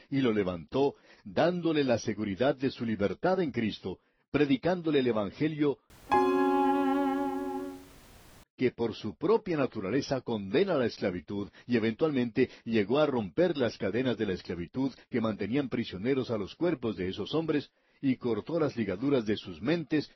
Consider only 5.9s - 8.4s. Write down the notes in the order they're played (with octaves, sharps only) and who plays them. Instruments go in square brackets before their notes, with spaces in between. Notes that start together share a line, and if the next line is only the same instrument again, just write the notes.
[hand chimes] C4 F#4 C6 [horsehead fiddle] C#4 [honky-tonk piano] G#5